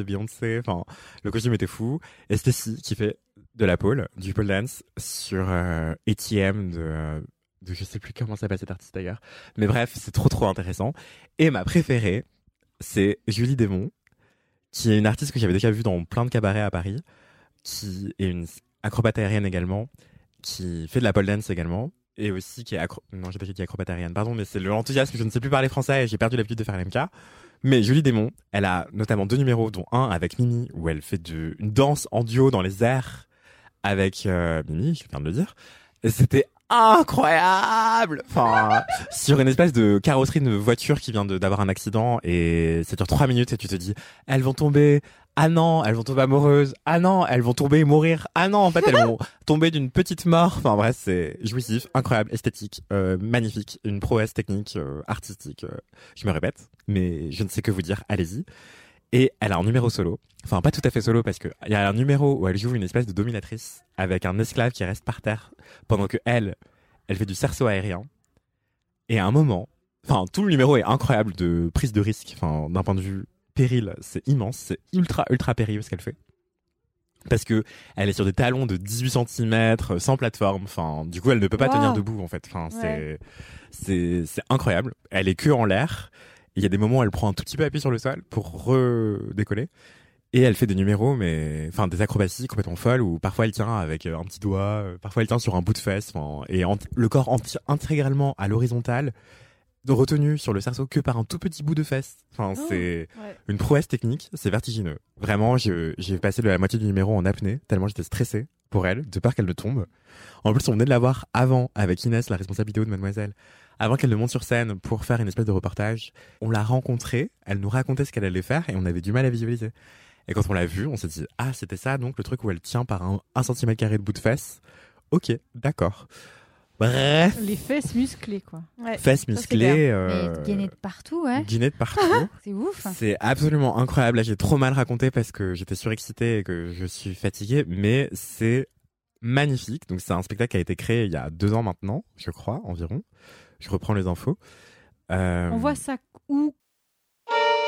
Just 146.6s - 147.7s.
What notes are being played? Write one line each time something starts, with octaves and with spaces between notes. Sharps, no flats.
A4 A#4 D5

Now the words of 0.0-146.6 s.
de Beyoncé. Enfin, le costume était fou. Et Stacy qui fait de la pole, du pole dance sur euh, ATM de, euh, de je sais plus comment s'appelle cet artiste d'ailleurs. Mais bref, c'est trop trop intéressant. Et ma préférée, c'est Julie Démon, qui est une artiste que j'avais déjà vue dans plein de cabarets à Paris, qui est une acrobate aérienne également, qui fait de la pole dance également, et aussi qui est acro... non j'ai déjà dit acrobate aérienne, pardon, mais c'est l'enthousiasme, je ne sais plus parler français et j'ai perdu l'habitude de faire l'MK. Mais Julie Démon, elle a notamment deux numéros, dont un avec Mimi, où elle fait de, une danse en duo dans les airs avec euh, Mimi, je viens de le dire. C'était incroyable Enfin, sur une espèce de carrosserie de voiture qui vient d'avoir un accident et ça dure trois minutes et tu te dis, elles vont tomber, ah non, elles vont tomber amoureuses, ah non, elles vont tomber et mourir, ah non, en fait, elles vont tomber d'une petite mort. Enfin bref, c'est jouissif, incroyable, esthétique, euh, magnifique, une prouesse technique, euh, artistique. euh, je me répète, mais je ne sais que vous dire, allez-y. Et elle a un numéro solo. Enfin, pas tout à fait solo parce que il y a un numéro où elle joue une espèce de dominatrice avec un esclave qui reste par terre pendant que elle, elle fait du cerceau aérien. Et à un moment, enfin, tout le numéro est incroyable de prise de risque. Enfin, d'un point de vue péril, c'est immense, c'est ultra, ultra périlleux ce qu'elle fait. Parce que elle est sur des talons de 18 cm, sans plateforme. Enfin, du coup, elle ne peut pas Wow. tenir debout, en fait. Enfin, Ouais. c'est, c'est, c'est incroyable. Elle est que en l'air. Il y a des moments où elle prend un tout petit peu appui sur le sol pour redécoller. Et elle fait des numéros, mais enfin des acrobaties complètement folles où parfois elle tient avec un petit doigt, euh, parfois elle tient sur un bout de fesse, enfin, et le corps enti- intégralement à l'horizontale, retenu sur le cerceau que par un tout petit bout de fesse. Enfin, Oh. c'est Ouais. une prouesse technique, c'est vertigineux. Vraiment, j'ai passé de la moitié du numéro en apnée, tellement j'étais stressé pour elle, de peur qu'elle ne tombe. En plus, on venait de la voir avant, avec Inès, la responsable vidéo de Mademoiselle, avant qu'elle ne monte sur scène pour faire une espèce de reportage. On l'a rencontrée, elle nous racontait ce qu'elle allait faire et on avait du mal à visualiser. Et quand on l'a vue, on s'est dit, ah, c'était ça, donc le truc où elle tient par un, un centimètre carré de bout de fesse. Ok, d'accord. Bref, Les fesses musclées, quoi. Ouais. fesses musclées, euh, Mais gainé de partout, ouais. guinées de partout. C'est ouf. C'est absolument incroyable. Là, j'ai trop mal raconté parce que j'étais surexcité et que je suis fatigué, mais c'est magnifique. Donc, c'est un spectacle qui a été créé il y a deux ans maintenant, je crois, environ. Je reprends les infos. Euh, On voit ça où,